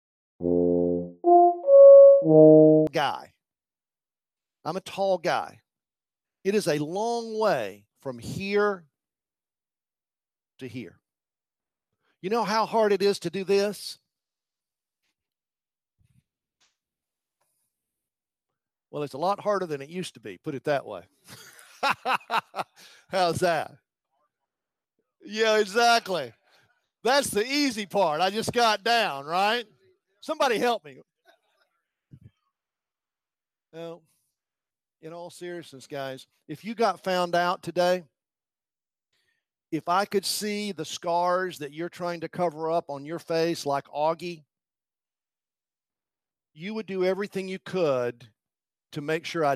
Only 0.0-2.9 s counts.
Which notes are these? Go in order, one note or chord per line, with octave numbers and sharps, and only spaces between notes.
F2
F4
C#5
D#3